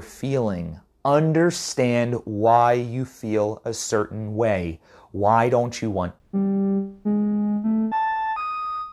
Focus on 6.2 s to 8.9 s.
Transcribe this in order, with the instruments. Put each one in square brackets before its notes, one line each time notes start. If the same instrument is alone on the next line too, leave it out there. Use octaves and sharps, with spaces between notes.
[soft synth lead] G3
G#3
A3
A5
D#6